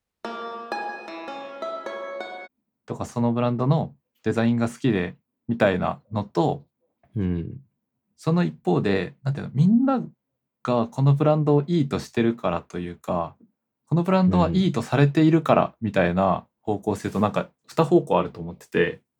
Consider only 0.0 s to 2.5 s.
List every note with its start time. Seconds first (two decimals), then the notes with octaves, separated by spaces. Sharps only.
0.25 A#3
0.72 G#5
1.08 E3
1.28 C#4
1.62 E5
1.86 C#5
2.20 F#5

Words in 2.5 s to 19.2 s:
とかそのブランドのデザインが好きでみたいなのとうん。その一方でなんていうのみんながこのブランドをいいとしてるからというかこのブランドはいいとされているからみたいな方向性となんか二方向あると思ってて